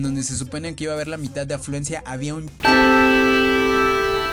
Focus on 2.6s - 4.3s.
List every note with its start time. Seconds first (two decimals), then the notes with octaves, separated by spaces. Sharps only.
2.65 C4 E4 G4 A4 A5 G6 B6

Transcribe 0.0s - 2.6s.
donde se supone que iba a haber la mitad de afluencia, había un